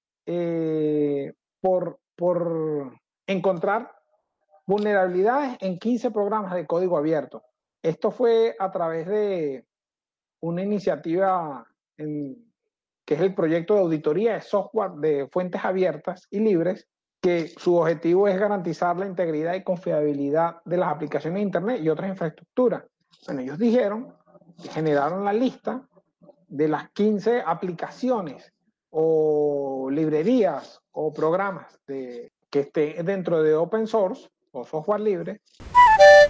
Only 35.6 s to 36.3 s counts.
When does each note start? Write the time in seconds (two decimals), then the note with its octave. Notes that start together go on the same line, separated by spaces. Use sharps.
35.75 B5
35.87 A5
35.98 D5 G5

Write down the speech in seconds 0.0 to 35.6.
eh, por, por encontrar vulnerabilidades en 15 programas de código abierto. Esto fue a través de una iniciativa que es el proyecto de auditoría de software de fuentes abiertas y libres, que su objetivo es garantizar la integridad y confiabilidad de las aplicaciones de Internet y otras infraestructuras. Bueno, ellos dijeron generaron la lista de las 15 aplicaciones o librerías o programas que estén dentro de open source o software libre